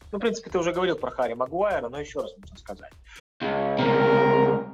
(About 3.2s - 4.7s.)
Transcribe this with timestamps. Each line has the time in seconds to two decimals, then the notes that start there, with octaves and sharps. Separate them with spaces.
3.42 C#2
3.79 C#2 C3 A#4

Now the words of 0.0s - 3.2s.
Ну, в принципе, ты уже говорил про Харри Магуайра, но еще раз можно сказать.